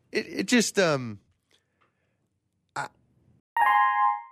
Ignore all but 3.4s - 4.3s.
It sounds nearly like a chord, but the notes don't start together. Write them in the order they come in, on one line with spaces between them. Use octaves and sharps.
A#5 G#5 C6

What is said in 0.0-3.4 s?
it, it just um I,